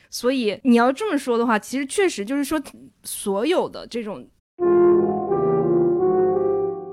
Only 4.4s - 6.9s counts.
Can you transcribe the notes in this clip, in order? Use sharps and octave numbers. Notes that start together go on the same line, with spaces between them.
A1 G2 E3 G#3 F4
F#4
E2 C#3 E3 G3 A#3 G4
F4
G#1 G#2 F3 F#4
G4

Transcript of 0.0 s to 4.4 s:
所以你要这么说的话，其实确实就是说，所有的这种。